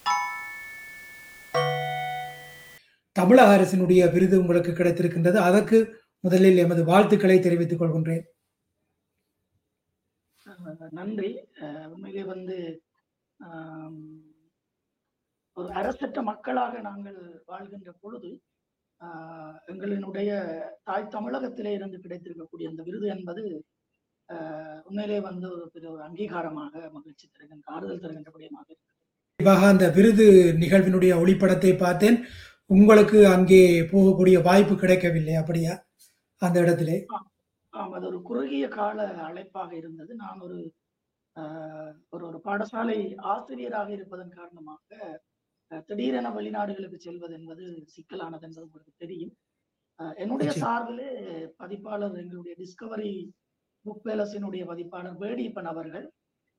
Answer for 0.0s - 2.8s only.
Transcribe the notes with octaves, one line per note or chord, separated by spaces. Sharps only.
G#5 A#5 B5 C#6 E6 A6 C#7
D3 B4 E5 F#5 C#6 D6 B6 G7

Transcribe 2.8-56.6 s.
தமிழக அரசினுடைய விருது உங்களுக்கு கிடைத்திருக்கின்றது. அதற்கு முதலில் எமது வாழ்த்துக்களை தெரிவித்துக் கொள்கின்றேன். நன்றி. உண்மையிலே வந்து ஒரு அரசற்ற மக்களாக நாங்கள் வாழ்கின்ற பொழுது எங்களினுடைய தாய் தமிழகத்திலே இருந்து கிடைத்திருக்கக்கூடிய அந்த விருது என்பது உண்மையிலே வந்து ஒரு பெரிய ஒரு அங்கீகாரமாக மகிழ்ச்சி தருகின்ற ஆறுதல் தருகின்றபடியமாக கண்டிப்பாக அந்த விருது நிகழ்வினுடைய ஒளிப்படத்தை பார்த்தேன். உங்களுக்கு அங்கே போகக்கூடிய வாய்ப்பு கிடைக்கவில்லை அப்படியா? அந்த இடத்திலே? ஆம் அது ஒரு குறுகிய கால அழைப்பாக இருந்தது. நான் ஒரு ஒரு ஒரு பாடசாலை ஆசிரியராக இருப்பதன் காரணமாக திடீரென வெளிநாடுகளுக்கு செல்வது என்பது சிக்கலானது என்பது உங்களுக்கு தெரியும். என்னுடைய சார்பிலே பதிப்பாளர் எங்களுடைய டிஸ்கவரி புக் பேலஸினுடைய பதிப்பாளர் வேடிப்பன் அவர்கள்